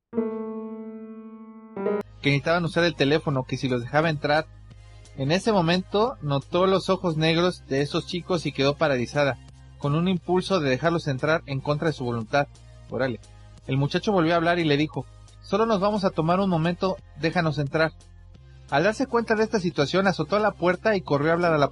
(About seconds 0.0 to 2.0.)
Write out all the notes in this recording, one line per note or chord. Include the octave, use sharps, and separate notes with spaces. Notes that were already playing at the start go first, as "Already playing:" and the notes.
A#3
A3
G3
G#3